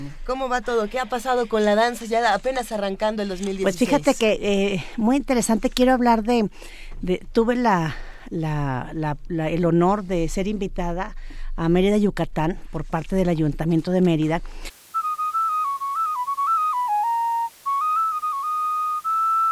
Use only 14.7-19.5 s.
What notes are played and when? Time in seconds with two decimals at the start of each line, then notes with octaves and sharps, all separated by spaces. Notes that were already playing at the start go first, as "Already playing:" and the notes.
14.94 E6
15.03 D#6
15.18 D#6
15.33 E6
15.49 D#6
15.64 C#6
15.80 C#6
15.96 E6
16.06 D#6
16.15 B5
16.27 C#6
16.37 C#6
16.47 E6
16.57 D#6
16.73 B5
16.88 G#5
17.03 A#5
17.66 C#6
17.81 D#6
17.96 E6
18.12 D#6
18.22 D#6
18.33 C#6
18.43 D#6
19.04 E6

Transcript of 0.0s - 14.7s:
¿Cómo va todo? ¿Qué ha pasado con la danza ya apenas arrancando el 2016? Pues fíjate que eh, muy interesante, quiero hablar de, de tuve la, la, la- la- el honor de ser invitada a Mérida, Yucatán, por parte del Ayuntamiento de Mérida,